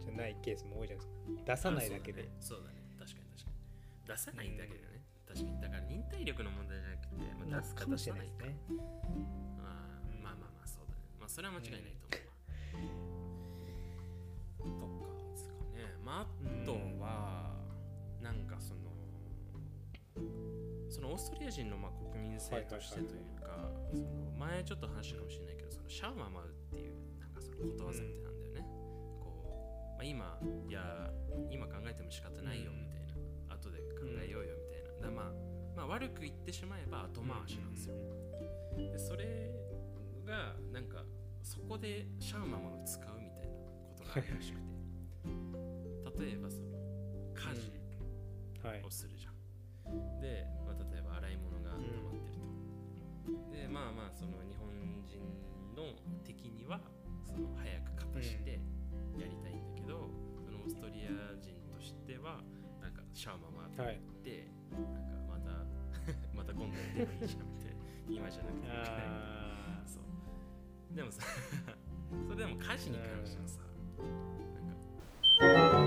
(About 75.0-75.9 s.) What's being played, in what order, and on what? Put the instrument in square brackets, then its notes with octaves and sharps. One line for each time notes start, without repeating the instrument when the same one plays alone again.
[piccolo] G7
[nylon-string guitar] C3 C#4 F4 [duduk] A#4 [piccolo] A#6
[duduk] E3 [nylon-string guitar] D4 E4 G#4 [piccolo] E6
[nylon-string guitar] G2 G#3 F#4 [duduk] D3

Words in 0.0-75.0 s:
じゃないケースも多いじゃないですか。出さないだけで、そうだね。そうだね。確かに確かに。出さないんだけどね、確かに。だから忍耐力の問題じゃなくて、まあ、出すか出さないいかね。あーまあまあまあそうだね。まあそれは間違いないと思うわ、とかですかね。まああとは、そのそのオーストリア人のまあ国民性としてというか、その前ちょっと話したかもしれないけどそのシャウママウっていうなんかそのことわざみたいなんだよね、こう、まあ、今いや今考えても仕方ないよみたいな、後で考えようよみたいな、だからまあ、まあ悪く言ってしまえば後回しなんですよ、でそれがなんかそこでシャウママを使うみたいなことがあるらしくて。例えばその家事。はいをするじゃん、で、まあ、例えば洗い物が溜まってると、でまあまあその日本人の敵にはその早くカパしてやりたいんだけど、そのオーストリア人としてはなんかシャウママって、なんかまたまた今度やってもいいじゃんって今じゃなくてもいいそう。でもさそれでも家事に関してはさ、なんか